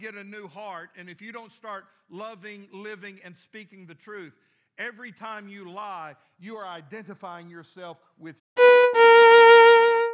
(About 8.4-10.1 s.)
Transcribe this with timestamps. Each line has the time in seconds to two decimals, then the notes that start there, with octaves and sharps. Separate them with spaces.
8.58 B4
8.95 A#4